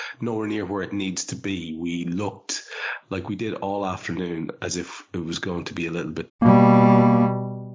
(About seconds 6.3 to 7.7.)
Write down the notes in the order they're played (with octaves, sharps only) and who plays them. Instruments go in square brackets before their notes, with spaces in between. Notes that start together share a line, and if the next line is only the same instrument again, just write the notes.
[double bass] B2 G3 [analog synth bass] A#3